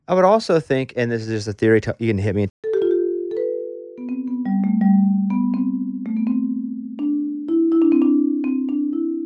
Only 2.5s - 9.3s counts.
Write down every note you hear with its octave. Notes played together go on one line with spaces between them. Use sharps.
A4
G4
F4
G4
A4
B4
B3
C4
B3
G3
A3
G3
B3
C4
A3
B3
C4
D4
E4
E4
D4
C4
D4
C4
D4
E4